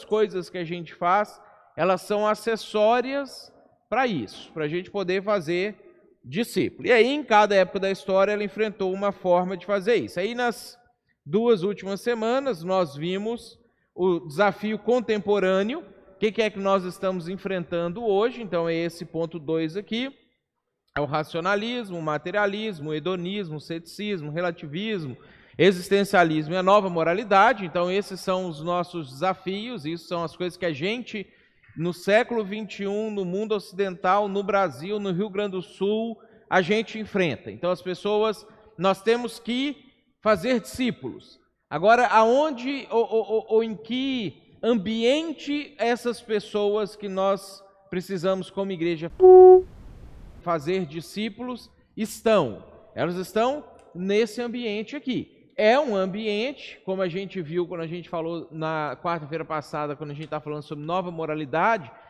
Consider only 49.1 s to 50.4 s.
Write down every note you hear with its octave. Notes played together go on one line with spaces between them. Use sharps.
F#4